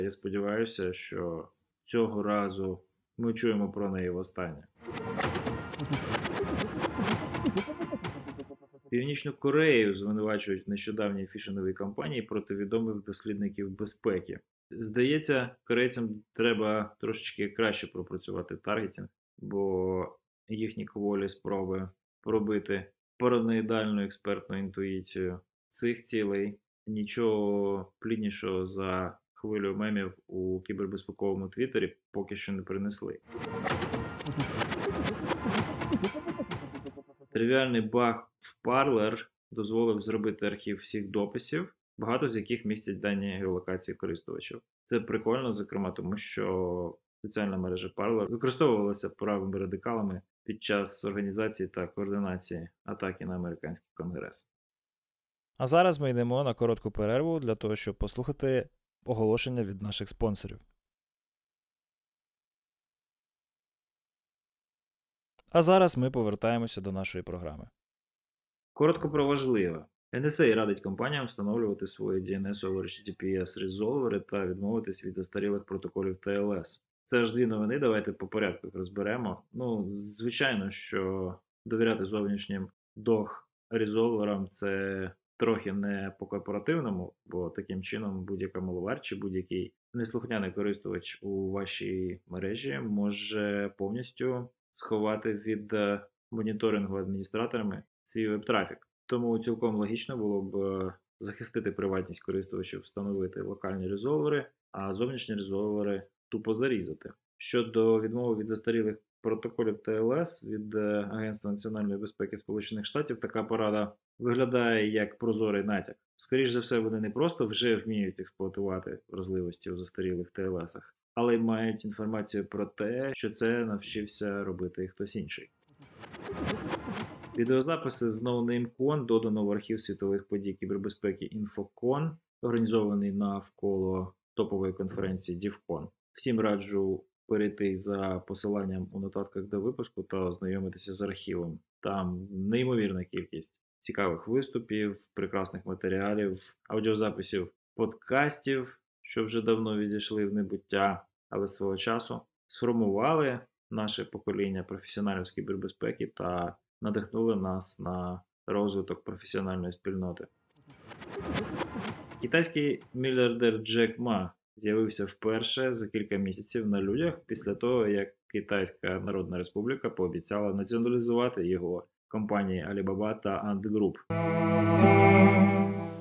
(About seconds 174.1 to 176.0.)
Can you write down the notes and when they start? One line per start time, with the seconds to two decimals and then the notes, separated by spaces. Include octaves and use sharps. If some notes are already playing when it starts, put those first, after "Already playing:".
Already playing: G#2 E3
174.78 G3